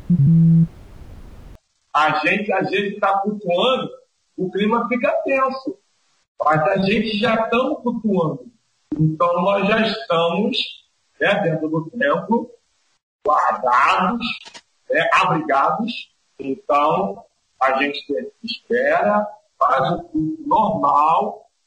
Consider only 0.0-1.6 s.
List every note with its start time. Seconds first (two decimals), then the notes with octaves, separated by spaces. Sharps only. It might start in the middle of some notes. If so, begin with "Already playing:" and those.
0.10 F3
0.19 C#3
0.27 E3